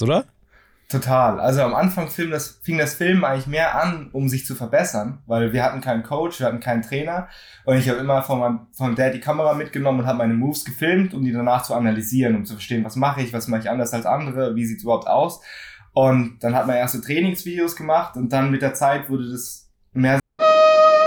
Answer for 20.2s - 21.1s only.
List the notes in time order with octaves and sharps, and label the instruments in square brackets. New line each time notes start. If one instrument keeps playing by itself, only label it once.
[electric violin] D#5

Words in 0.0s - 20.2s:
oder? Total. Also am Anfang fing das, fing das Film eigentlich mehr an, um sich zu verbessern, weil wir hatten keinen Coach, wir hatten keinen Trainer und ich habe immer von meinem von Dad die Kamera mitgenommen und habe meine Moves gefilmt, um die danach zu analysieren, um zu verstehen, was mache ich, was mache ich anders als andere, wie sieht's überhaupt aus. Und dann hat man erste Trainingsvideos gemacht und dann mit der Zeit wurde das mehr